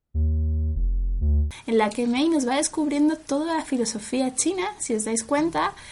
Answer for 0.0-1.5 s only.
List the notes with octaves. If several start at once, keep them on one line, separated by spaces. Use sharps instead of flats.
D#2
F1
D2